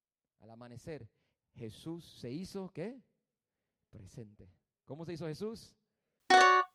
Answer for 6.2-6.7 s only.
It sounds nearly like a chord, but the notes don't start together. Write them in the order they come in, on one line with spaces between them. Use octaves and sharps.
F#4 F#5 D5 C#5